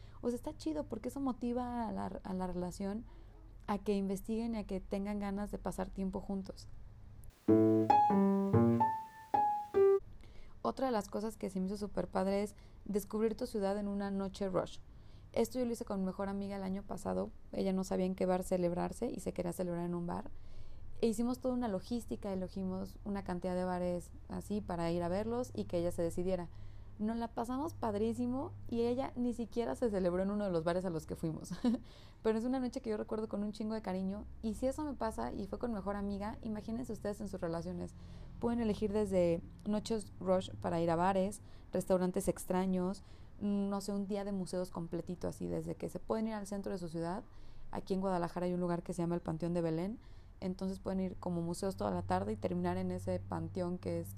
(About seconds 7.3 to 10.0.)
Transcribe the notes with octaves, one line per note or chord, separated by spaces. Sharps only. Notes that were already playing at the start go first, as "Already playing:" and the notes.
A2
G#5
G3
A#2
A5
G#5
G4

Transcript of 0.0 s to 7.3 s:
O sea, está chido porque eso motiva a la, a la relación a que investiguen y a que tengan ganas de pasar tiempo juntos.